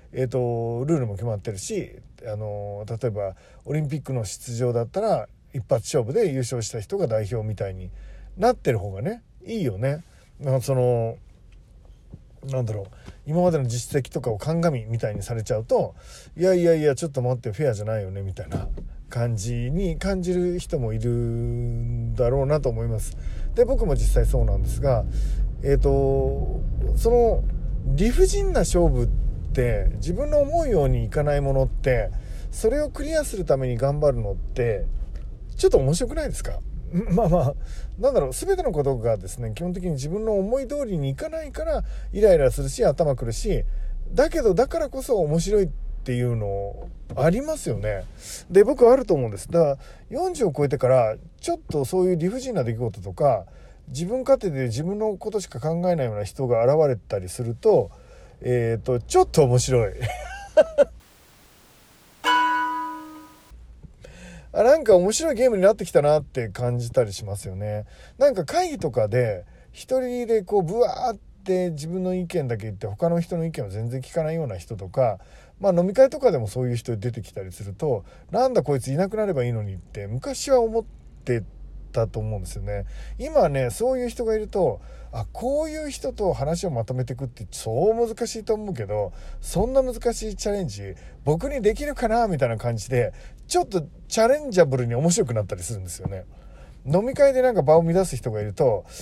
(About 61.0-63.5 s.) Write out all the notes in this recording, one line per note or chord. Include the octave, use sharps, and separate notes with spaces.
D#4 C#5 B5 F#6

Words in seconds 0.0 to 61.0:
えっと、ルールも決まってるし、あの、例えばオリンピックの出場だったら一発勝負で優勝した人が代表みたいになってる方がね、いいよね。まあ、その、なんだろう。今までの実績とかを鑑みみたいにされちゃうといやいやいやちょっと待ってフェアじゃないよねみたいな感じに感じる人もいるんだろうなと思います。で僕も実際そうなんですがえっ、ー、とその理不尽な勝負って自分の思うようにいかないものってそれをクリアするために頑張るのってちょっと面白くないですか？まあまあ、なんだろう、全てのことがですね、基本的に自分の思い通りにいかないから、イライラするし、頭くるし、だけど、だからこそ面白いっていうのありますよね。で、僕はあると思うんです。だから、40を超えてから、ちょっとそういう理不尽な出来事とか、自分勝手で自分のことしか考えないような人が現れたりすると、えっ、ー、と、ちょっと面白い。